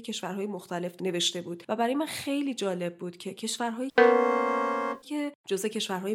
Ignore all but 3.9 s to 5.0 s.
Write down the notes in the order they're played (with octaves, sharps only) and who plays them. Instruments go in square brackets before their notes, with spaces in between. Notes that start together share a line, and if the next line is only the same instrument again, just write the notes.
[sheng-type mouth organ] A#3 C#4 C5 [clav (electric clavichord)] B3 [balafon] A#4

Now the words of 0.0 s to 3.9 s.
کشورهای مختلف نوشته بود و برای من خیلی جالب بود که کشورهایی